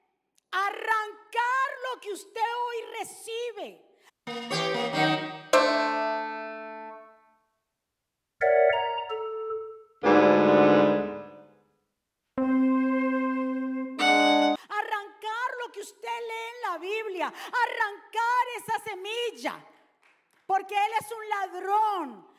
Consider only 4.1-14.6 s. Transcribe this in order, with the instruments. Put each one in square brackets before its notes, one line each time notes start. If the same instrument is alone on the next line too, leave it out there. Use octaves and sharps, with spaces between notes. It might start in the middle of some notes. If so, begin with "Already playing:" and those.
[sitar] A#3
E3 G4 C#5
A#3
D#3 F#3 D#4
[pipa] A3 D4 C5 E5
[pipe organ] A#4 C#5 D5 E5 F#5
A#5
A4
[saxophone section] D2 G#2 D3 G3 B3
[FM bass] C4 [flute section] C5
[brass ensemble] G#3 D4 [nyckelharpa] F#5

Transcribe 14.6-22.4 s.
Arrancar lo que usted lee en la Biblia. Arrancar esa semilla. Porque Él es un ladrón.